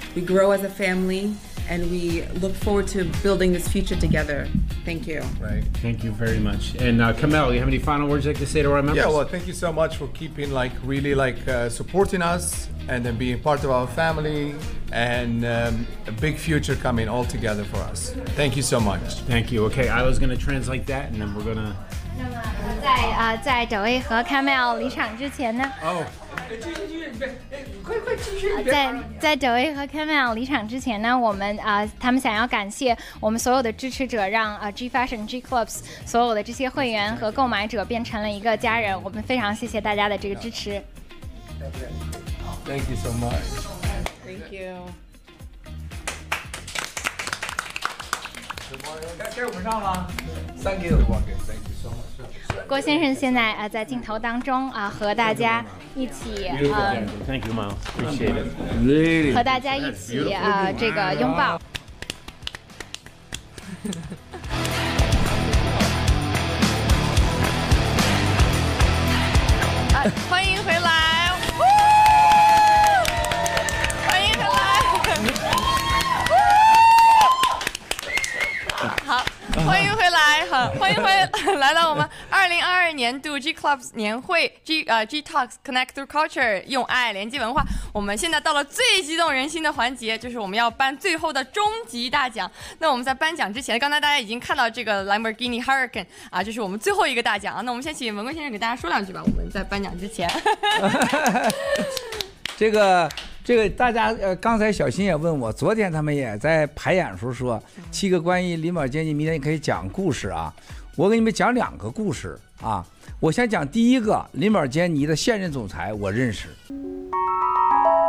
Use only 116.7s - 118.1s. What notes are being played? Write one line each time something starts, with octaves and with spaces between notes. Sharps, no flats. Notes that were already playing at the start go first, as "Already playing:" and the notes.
Already playing: C#4
F#4
F#4 A#5 C#6
C#6 E6
F#4 B5 D#6
A#5 C#6
C#4 G#5 B5
E5 G#5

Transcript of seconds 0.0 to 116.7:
We grow as a family, and we look forward to building this future together. Thank you. Right. Thank you very much. And uh, Kamel, you have any final words you'd like to say to our members? Yeah, well, thank you so much for keeping like really like uh, supporting us and then being part of our family and um, a big future coming all together for us. Thank you so much. Thank you. Okay, Isla's going to translate that, and then we're going to. 那么呃在呃在抖 A 和 Camel 离场之前呢，哦，继续继续，别，快快继续，别在在抖 A 和 Camel 离场之前呢，我们啊、呃、他们想要感谢我们所有的支持者，让啊、呃、G Fashion G Clubs 所有的这些会员和购买者变成了一个家人。我们非常谢谢大家的这个支持。Thank you so much. Thank you. 该该我们上了，Thank you。Thank you so much. 郭先生现在啊、呃、在镜头当中啊、呃、和大家一起呃 Thank you, Miles. Appreciate it. Really？和大家一起啊、呃、这个拥抱。啊，欢迎回来！好，欢迎回来到我们二零二二年度 G Clubs 年会 G 呃 G Talks Connect Through Culture 用爱连接文化。我们现在到了最激动人心的环节，就是我们要颁最后的终极大奖。那我们在颁奖之前，刚才大家已经看到这个 Lamborghini Hurricane 啊，这是我们最后一个大奖啊。那我们先请文贵先生给大家说两句吧。我们在颁奖之前。这个这个大家呃，刚才小新也问我，昨天他们也在排演时候说，七个关于林宝坚尼，明天你可以讲故事啊。我给你们讲两个故事啊。我先讲第一个，林宝坚尼的现任总裁我认识，